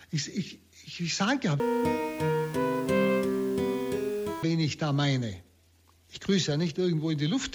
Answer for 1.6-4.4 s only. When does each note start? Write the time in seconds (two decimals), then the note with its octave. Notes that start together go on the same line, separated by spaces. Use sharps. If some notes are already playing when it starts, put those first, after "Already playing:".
Already playing: B3 A#4
1.85 D#4
2.19 D#3 A#4
2.54 C3 B4
2.89 G3 C5
3.23 C3
3.58 B3
3.92 G#3
4.26 E4